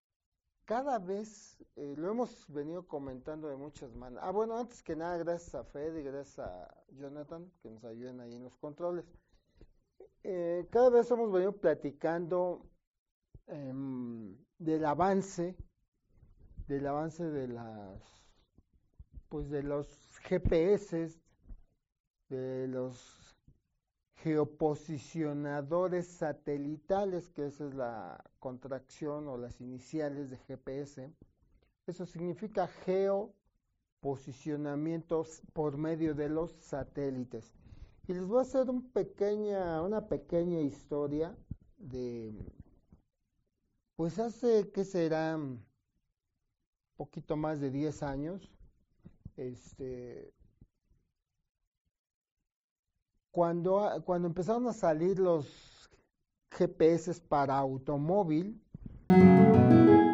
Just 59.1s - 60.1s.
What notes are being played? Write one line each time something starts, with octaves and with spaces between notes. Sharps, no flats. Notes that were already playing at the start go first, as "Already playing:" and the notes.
Already playing: F#3
C#3
A3
B2
E4
G#4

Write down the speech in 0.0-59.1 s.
cada vez eh, lo hemos venido comentando de muchas maneras. Ah, bueno, antes que nada, gracias a Fred y gracias a Jonathan que nos ayudan ahí en los controles. Eh, cada vez hemos venido platicando em, del avance, del avance de las, pues de los GPS, de los geoposicionadores satelitales, que esa es la contracción o las iniciales de GPS. Eso significa geoposicionamientos por medio de los satélites. Y les voy a hacer un pequeña, una pequeña historia de, pues hace que será poquito más de 10 años, este, cuando, cuando empezaron a salir los GPS para automóvil,